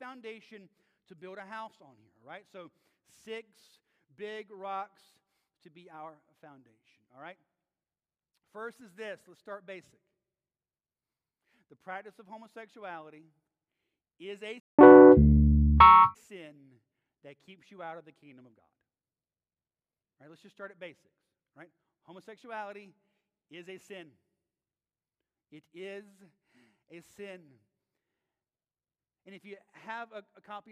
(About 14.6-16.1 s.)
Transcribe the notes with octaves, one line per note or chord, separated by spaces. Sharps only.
D4 F#4 B4
D2
A#5 C#6 E6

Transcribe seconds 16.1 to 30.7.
sin that keeps you out of the kingdom of God. Right, let's just start at basics, right? Homosexuality is a sin. It is a sin. And if you have a, a, copy